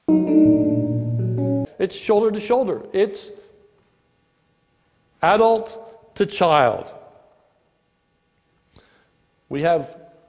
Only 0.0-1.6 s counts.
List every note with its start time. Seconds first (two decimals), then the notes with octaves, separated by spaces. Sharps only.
0.08 F#3 D#4
0.27 A3 D4
0.45 A#2
0.64 A#2
0.82 A#2
1.01 A#2
1.19 F#3
1.37 F#3 C#4